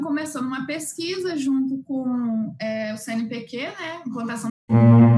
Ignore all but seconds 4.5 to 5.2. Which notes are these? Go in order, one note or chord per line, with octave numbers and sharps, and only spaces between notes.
A#2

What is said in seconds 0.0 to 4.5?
começando uma pesquisa junto com é, o CNPq, né, implantação